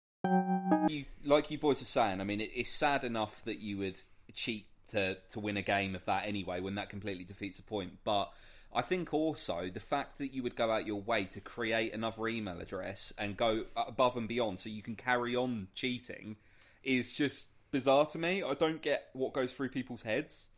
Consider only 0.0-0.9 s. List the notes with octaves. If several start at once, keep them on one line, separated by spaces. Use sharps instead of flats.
F#3 G5
D#4 G#5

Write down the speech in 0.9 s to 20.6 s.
you, like you boys are saying, I mean, it, it's sad enough that you would cheat to to win a game of that anyway, when that completely defeats the point. But I think also the fact that you would go out your way to create another email address and go above and beyond so you can carry on cheating is just bizarre to me. I don't get what goes through people's heads.